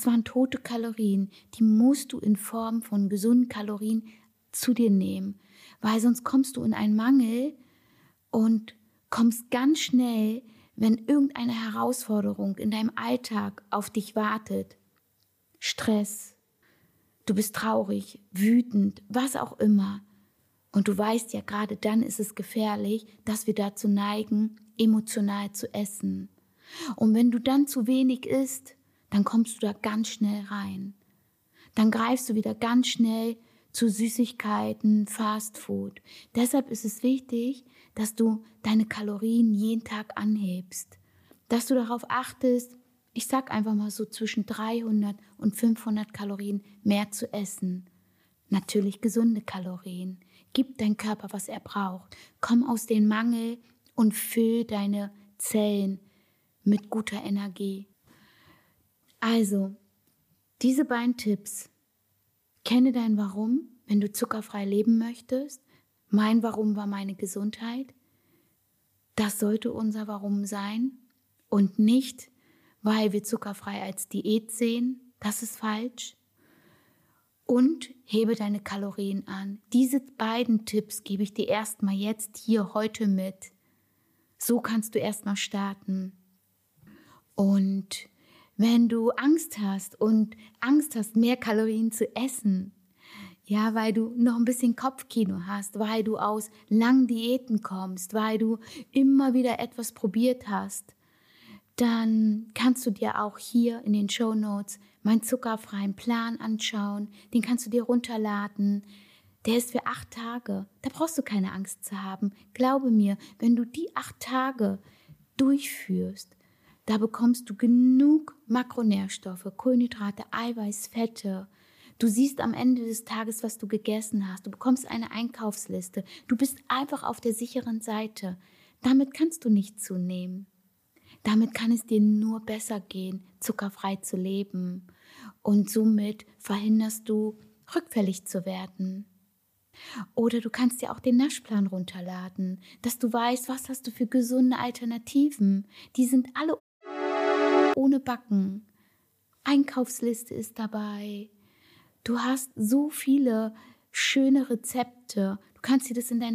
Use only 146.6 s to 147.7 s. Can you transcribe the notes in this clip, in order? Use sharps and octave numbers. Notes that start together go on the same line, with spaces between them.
D4 F#4 G#4 E5